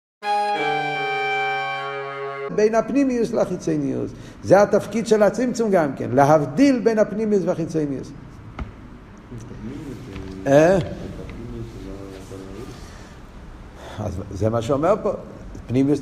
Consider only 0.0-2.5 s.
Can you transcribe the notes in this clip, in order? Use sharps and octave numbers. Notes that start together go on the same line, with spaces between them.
G#3 G#5
D#3
D3 G5
C#3